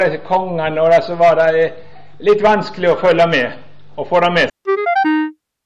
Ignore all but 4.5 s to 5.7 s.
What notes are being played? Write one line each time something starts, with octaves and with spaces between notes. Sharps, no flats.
G4
G#4
F5
G5
D#4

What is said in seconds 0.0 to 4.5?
disse kongene og det som var der, litt vanskelig å følge med og få det med